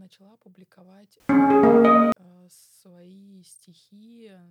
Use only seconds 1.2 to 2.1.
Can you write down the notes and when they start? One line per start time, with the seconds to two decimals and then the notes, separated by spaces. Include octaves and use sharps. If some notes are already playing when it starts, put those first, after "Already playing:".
1.29 C#4
1.50 G#4
1.63 A#3
1.85 D#5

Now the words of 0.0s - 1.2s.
начала публиковать